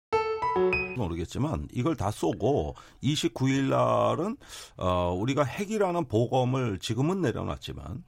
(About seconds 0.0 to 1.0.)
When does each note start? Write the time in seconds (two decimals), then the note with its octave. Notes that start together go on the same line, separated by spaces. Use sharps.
0.13 A4
0.42 B5
0.56 F#3
0.73 D#7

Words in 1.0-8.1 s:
모르겠지만 이걸 다 쏘고 29일 날은 어 우리가 핵이라는 보검을 지금은 내려놨지만